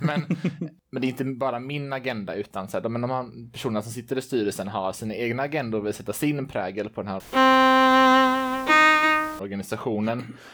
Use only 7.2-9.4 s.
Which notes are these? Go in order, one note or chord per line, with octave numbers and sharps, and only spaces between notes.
C4
D#4